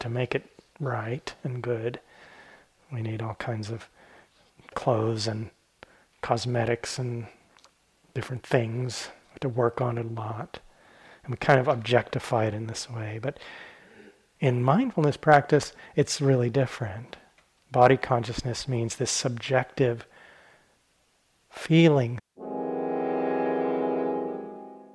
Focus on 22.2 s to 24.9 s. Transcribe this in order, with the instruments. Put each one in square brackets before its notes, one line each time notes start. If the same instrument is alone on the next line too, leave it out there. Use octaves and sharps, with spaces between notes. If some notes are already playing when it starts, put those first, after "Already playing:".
[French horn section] F#2 E3 F3 G#3 C4 G4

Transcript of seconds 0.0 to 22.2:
to make it right and good. We need all kinds of clothes and cosmetics and different things to work on a lot. And we kind of objectify it in this way. But in mindfulness practice, it's really different. Body consciousness means this subjective feeling,